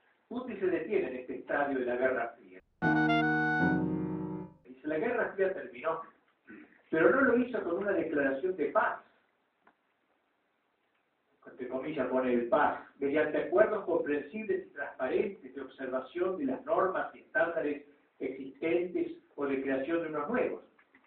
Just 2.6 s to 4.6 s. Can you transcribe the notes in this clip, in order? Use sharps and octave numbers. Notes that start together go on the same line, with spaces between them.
D#2 D#3 A#3 F#5
F#5
F5
F#5
F1 F2 D#3 F#3